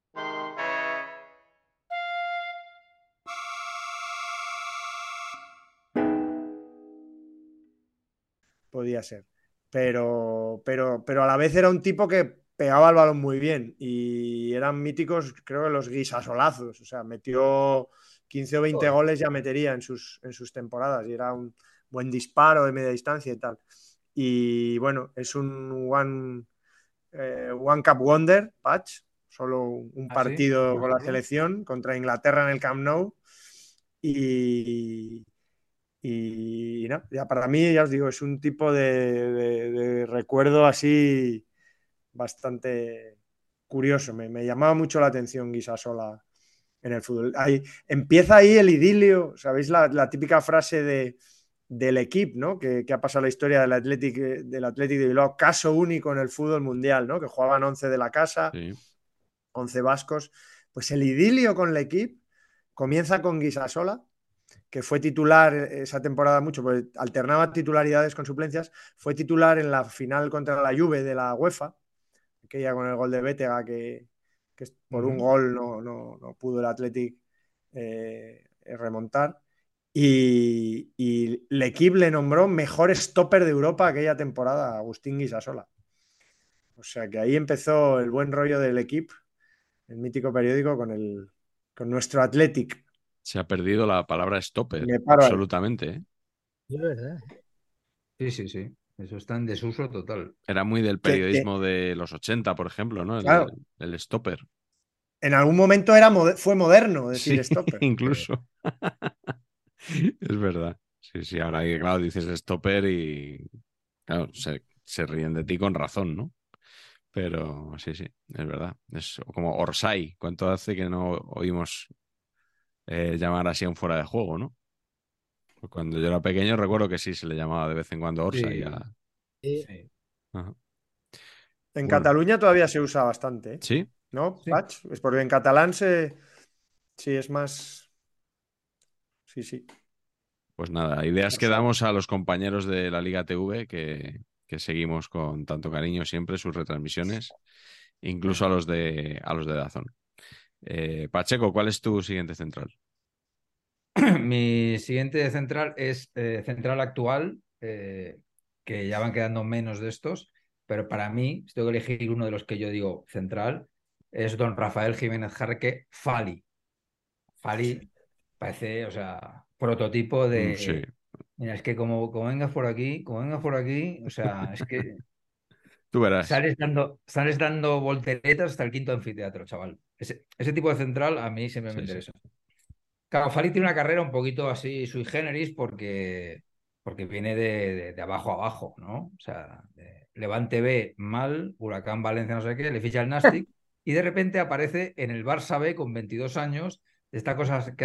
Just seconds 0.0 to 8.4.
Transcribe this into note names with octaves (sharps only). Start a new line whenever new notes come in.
C3 D#3 G#3 C6
C#3 E3 B4 C#5 D#5 E5
F5
F5 C#6 D6 E6
B3 D#4 G#4 B4 E5 G5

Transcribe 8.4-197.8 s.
podía ser. Pero, pero, pero a la vez era un tipo que pegaba el balón muy bien y eran míticos, creo que los guisasolazos. O sea, metió 15 o 20 Joder. goles, ya metería en sus, en sus temporadas y era un buen disparo de media distancia y tal. Y bueno, es un one, eh, one Cup Wonder, Patch, solo un ¿Ah, sí? partido No con la selección contra Inglaterra en el Camp Nou. Y, y no, ya para mí, ya os digo, es un tipo de, de- de recuerdo así bastante curioso. Me, me llamaba mucho la atención Guisasola en el fútbol. Ahí, empieza ahí el idilio, ¿sabéis? La, la típica frase de, del equipo, ¿no? Que, que ha pasado la historia del Athletic, del Athletic de Bilbao, caso único en el fútbol mundial, ¿no? Que jugaban 11 de la casa, Sí. 11 vascos. Pues el idilio con el equipo comienza con Guisasola, que fue titular esa temporada mucho, porque alternaba titularidades con suplencias, fue titular en la final contra la Juve de la UEFA, aquella con el gol de Bétega, que, que por un gol no, no- no pudo el Athletic eh, remontar. Y, y el equipo le nombró mejor stopper de Europa aquella temporada, Agustín Guisasola. O sea que ahí empezó el buen rollo del equipo, el mítico periódico, con, el, con nuestro Athletic. Se ha perdido la palabra stopper. Absolutamente. ¿eh? Es verdad. Sí, sí, sí. Eso está en desuso total. Era muy del Que- que- periodismo de los 80, por ejemplo, ¿no? El, Claro. el stopper. En algún momento era mode- fue moderno decir Sí, stopper. incluso. es verdad. Sí, sí, ahora claro, dices stopper y claro, se, se ríen de ti con razón, ¿no? Pero sí, sí, es verdad. Es como Orsay. ¿Cuánto hace que no oímos eh, llamar así a un fuera de juego, no? Pues cuando yo era pequeño recuerdo que sí se le llamaba de vez en cuando Orsay. Sí. a- Sí. Sí. Ajá. En Bueno. Cataluña todavía se usa bastante, ¿eh? Sí, ¿no? Sí. Patch? Es porque en catalán se. Sí, es más. Sí, sí. pues nada, ideas que damos a los compañeros de la Liga TV que, que seguimos con tanto cariño siempre sus retransmisiones, incluso a los de a los de Dazón. Eh, Pacheco, ¿cuál es tu siguiente central? Mi siguiente central es eh, central actual, eh, que ya van quedando menos de estos, pero para mí, si tengo que elegir uno de los que yo digo central, es don Rafael Jiménez Jarque Fali. Fali parece, o sea, prototipo de... Mm, Sí. Mira, es que como, como vengas por aquí, como vengas por aquí, o sea, es que... Tú Tú verás. Sales dando, sales dando volteretas hasta el quinto anfiteatro, chaval. Ese, ese tipo de central a mí siempre me Sí, sí. interesa. Claro, Fali tiene una carrera un poquito así sui generis porque, porque viene de, de- de abajo a abajo, ¿no? O sea, de Levante B mal, Huracán Valencia no sé qué, le ficha el Nastic y de repente aparece en el Barça B con 22 años, de esta cosa que